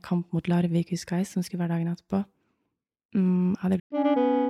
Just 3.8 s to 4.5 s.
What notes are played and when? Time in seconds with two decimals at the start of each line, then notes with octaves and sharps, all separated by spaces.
3.93 C#4 D4
4.04 D4
4.16 B3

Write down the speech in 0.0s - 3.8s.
kamp mot Larvik, husker jeg, som skulle være dagen etterpå. Mm, jeg hadde